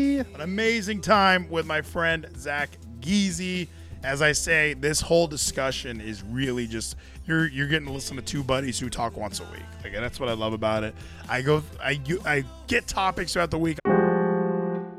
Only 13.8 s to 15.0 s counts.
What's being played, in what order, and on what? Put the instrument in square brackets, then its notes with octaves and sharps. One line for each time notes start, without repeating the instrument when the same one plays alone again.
[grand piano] F3 G3 G#3 F#4